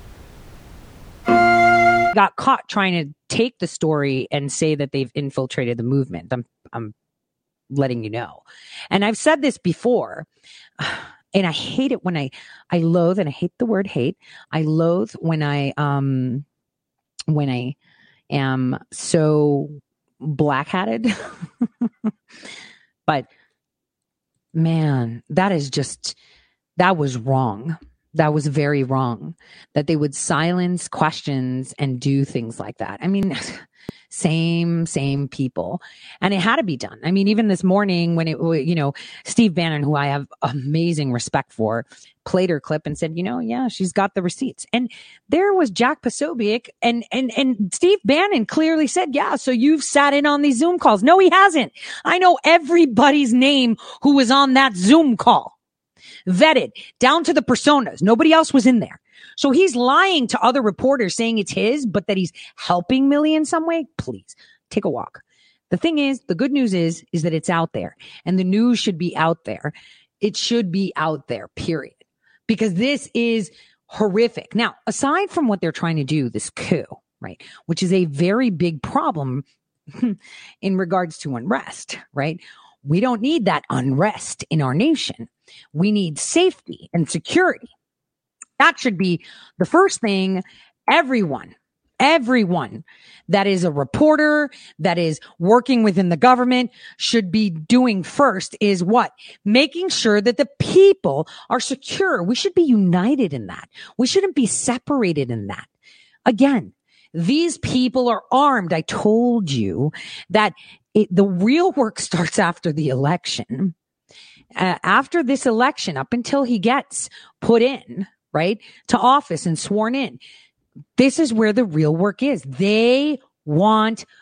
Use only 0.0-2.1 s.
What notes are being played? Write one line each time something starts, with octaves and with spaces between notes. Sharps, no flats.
A#2 F5